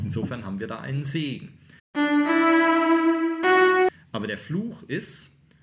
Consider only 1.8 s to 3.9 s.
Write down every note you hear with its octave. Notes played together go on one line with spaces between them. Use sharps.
D4
E4
F#4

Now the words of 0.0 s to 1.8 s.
Insofern haben wir da einen Segen.